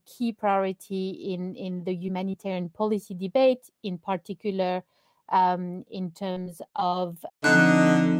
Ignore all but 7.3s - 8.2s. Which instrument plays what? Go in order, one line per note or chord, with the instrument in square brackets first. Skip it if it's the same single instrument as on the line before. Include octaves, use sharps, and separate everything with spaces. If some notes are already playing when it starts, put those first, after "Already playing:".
[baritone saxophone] D3 [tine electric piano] F3 C4 D#4 [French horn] D#5 [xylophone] F#6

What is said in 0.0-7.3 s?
key priority in, in the humanitarian policy debate, in particular um, in terms of